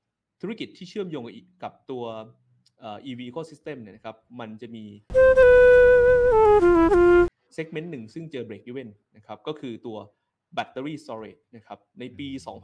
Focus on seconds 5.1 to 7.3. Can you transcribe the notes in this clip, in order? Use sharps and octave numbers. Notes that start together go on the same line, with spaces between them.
C5
C5
B4
A4
G#4
F4
E4
G#4
F4